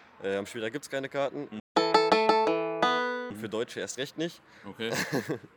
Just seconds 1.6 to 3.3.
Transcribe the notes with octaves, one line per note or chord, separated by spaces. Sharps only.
E3 A4
A4
A3 A4
A4
E3
B3